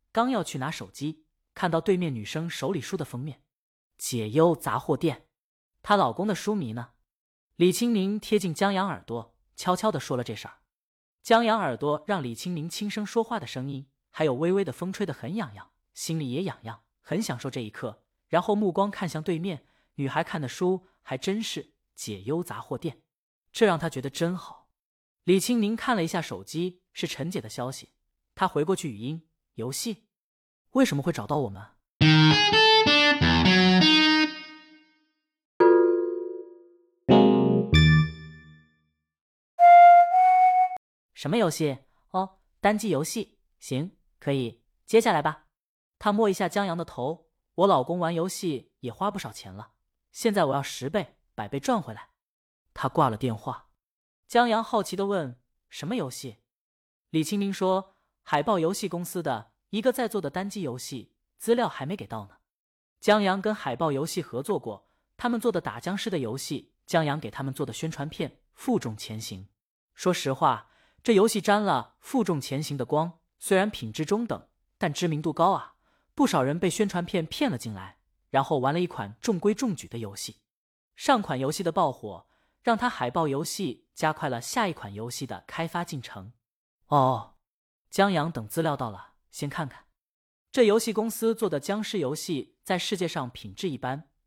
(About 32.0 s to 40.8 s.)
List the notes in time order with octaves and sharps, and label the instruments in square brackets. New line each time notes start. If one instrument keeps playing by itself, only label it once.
[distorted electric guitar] D#3
G#4
A4
D4
E2
F#3
D#4
[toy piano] F4 F#4 A4 B4 D5
[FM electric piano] C3 F#3 G#3 A#3
D#2 D6 A6
[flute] F5
F#5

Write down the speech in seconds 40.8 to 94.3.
什么游戏？哦，单机游戏。行，可以，接下来吧。”他摸一下江阳的头：“我老公玩游戏也花不少钱了，现在我要十倍、百倍赚回来。”他挂了电话，江阳好奇的问：“什么游戏？”李清明说：“海豹游戏公司的一个在做的单机游戏，资料还没给到呢。”江阳跟海豹游戏合作过，他们做的打僵尸的游戏，江阳给他们做的宣传片负重前行。说实话，这游戏沾了负重前行的光，虽然品质中等，但知名度高啊！不少人被宣传片骗了进来，然后玩了一款中规中矩的游戏。上款游戏的爆火，让他海豹游戏加快了下一款游戏的开发进程。哦，江阳等资料到了，先看看。这游戏公司做的僵尸游戏在世界上品质一般，